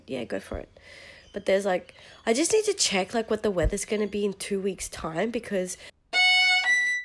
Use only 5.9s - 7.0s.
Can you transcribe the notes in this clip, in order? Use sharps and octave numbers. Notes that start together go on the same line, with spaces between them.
F#5
B6